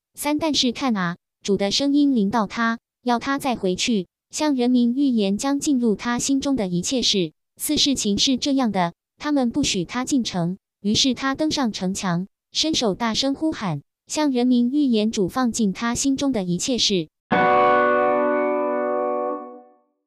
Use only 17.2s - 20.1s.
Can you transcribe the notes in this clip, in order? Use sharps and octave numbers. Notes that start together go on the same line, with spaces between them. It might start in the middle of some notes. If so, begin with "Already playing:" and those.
B3 D4 F#4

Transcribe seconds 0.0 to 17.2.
三，但是看啊，主的声音临到他，要他再回去，向人民预言将进入他心中的一切事。四，事情是这样的。他们不许他进城，于是他登上城墙，伸手大声呼喊，向人民预言主放进他心中的一切事。